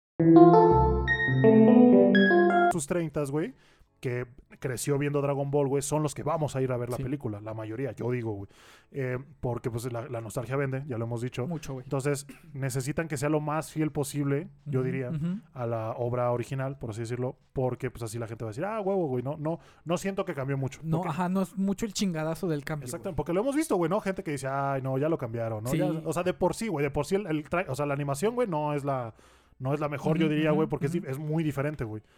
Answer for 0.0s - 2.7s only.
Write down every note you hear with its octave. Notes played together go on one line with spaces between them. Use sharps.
E3
F4
A4
C2
A#6
C3
A3
B3
G3
G#6
F4
F5